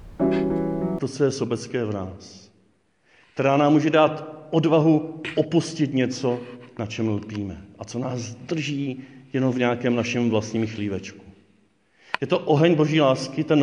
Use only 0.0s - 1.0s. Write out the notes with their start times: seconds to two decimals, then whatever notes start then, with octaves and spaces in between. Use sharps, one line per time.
0.19 E3 G3 C#4 F#4 C#5 E5
0.50 E3
0.81 F#3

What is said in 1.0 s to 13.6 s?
to, co je sobecké v nás. Která nám může dát odvahu opustit něco, na čem lpíme a co nás drží jenom v nějakém našem vlastním chlívečku. Je to oheň boží lásky, ten